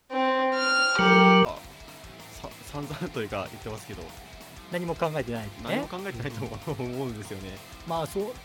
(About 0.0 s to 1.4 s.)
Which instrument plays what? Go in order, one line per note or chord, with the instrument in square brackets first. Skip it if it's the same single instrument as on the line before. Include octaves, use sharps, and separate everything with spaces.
[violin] C4
F6
[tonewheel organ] F#3 [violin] G4 [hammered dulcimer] A#4